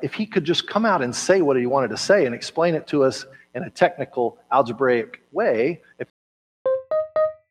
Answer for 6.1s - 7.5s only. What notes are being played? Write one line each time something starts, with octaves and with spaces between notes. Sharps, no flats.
C5
D#5
D#5